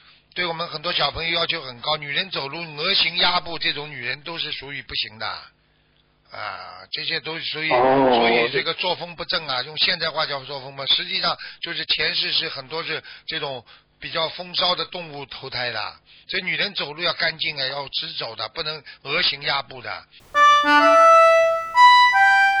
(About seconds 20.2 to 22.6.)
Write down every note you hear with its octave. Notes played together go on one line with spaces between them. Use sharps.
D5
D4
E5
B5
G5